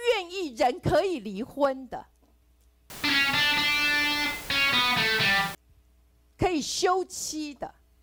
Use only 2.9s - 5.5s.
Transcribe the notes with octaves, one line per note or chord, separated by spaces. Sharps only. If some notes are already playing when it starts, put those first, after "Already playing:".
D4
C#4
D4
D4
C#4
B3
A3
G3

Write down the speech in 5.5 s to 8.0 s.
可以休妻的。